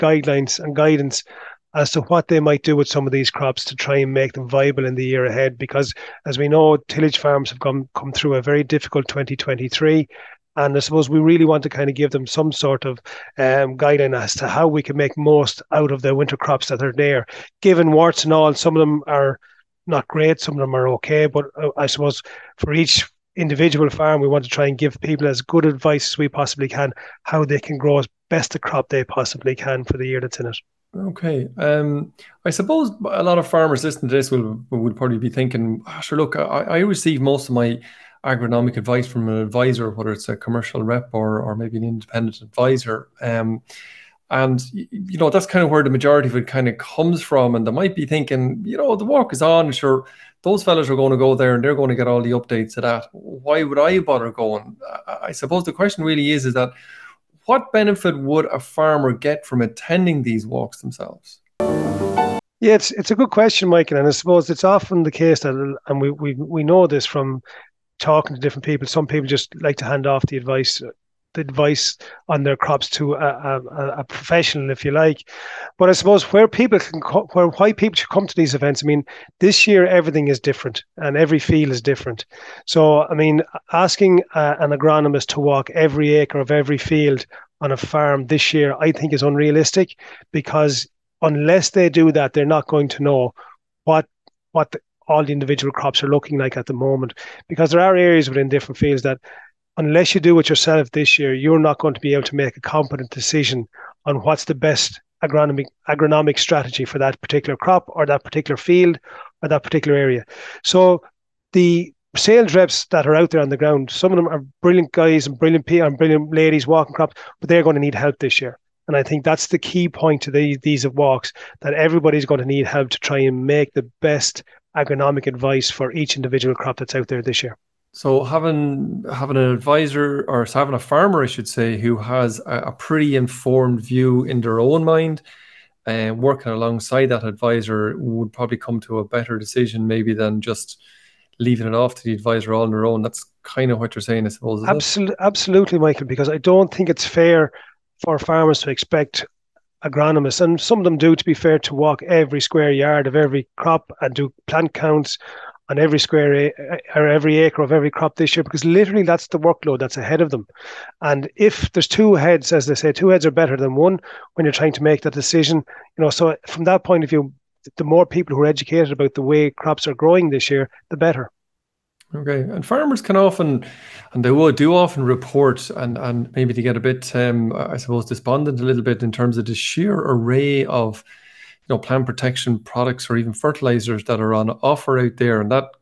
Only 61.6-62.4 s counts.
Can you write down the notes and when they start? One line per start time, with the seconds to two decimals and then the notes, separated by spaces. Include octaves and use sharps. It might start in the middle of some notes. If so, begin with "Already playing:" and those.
Already playing: D#2 F#3 A3 D5
61.68 D#3
61.85 G2
62.00 G3
62.17 A#3 F#5 A5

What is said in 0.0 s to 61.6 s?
guidelines and guidance as to what they might do with some of these crops to try and make them viable in the year ahead. Because, as we know, tillage farms have come come through a very difficult 2023. And I suppose we really want to kind of give them some sort of um, guidance as to how we can make most out of the winter crops that are there. Given warts and all, some of them are not great. Some of them are okay, but uh, I suppose for each individual farm, we want to try and give people as good advice as we possibly can, how they can grow as best a crop they possibly can for the year that's in it. Okay. Um, I suppose a lot of farmers listening to this will would probably be thinking, oh, sure, look, I, I receive most of my agronomic advice from an advisor, whether it's a commercial rep or or maybe an independent advisor. Um, and you know that's kind of where the majority of it kind of comes from. And they might be thinking, you know, the walk is on. Sure, those fellas are going to go there and they're going to get all the updates to that. Why would I bother going? I suppose the question really is: is that what benefit would a farmer get from attending these walks themselves?